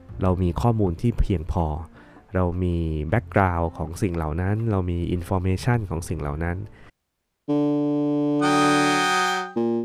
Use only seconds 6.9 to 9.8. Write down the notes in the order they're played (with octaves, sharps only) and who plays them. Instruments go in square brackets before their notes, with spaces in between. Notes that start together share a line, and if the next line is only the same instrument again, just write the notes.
[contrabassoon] D3
[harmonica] F#3 G5 D#6
[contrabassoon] A#2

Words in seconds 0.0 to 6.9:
เรามีข้อมูลที่เพียงพอเรามี background ของสิ่งเหล่านั้น เรามี information ของสิ่งเหล่านั้น